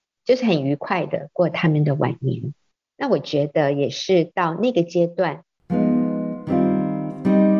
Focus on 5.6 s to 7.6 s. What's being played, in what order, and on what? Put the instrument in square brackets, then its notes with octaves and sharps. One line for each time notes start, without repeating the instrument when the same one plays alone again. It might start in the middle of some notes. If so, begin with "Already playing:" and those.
[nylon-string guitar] F3 G#3 B3 D#4
D#3 G3 C4 F4
G3 C4 D#4